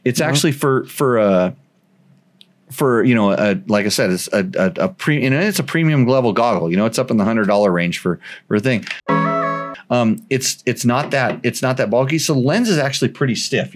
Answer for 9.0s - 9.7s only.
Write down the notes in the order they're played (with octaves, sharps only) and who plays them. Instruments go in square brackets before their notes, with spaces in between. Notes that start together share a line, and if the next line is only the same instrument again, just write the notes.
[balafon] E3 G#3 C#4 G#4 [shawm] C#5
[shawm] E5
C#5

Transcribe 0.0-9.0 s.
It's No? actually for for a for you know a like I said, it's a a, a pre and it's a premium level goggle. You know, it's up in the hundred dollar range for for a thing.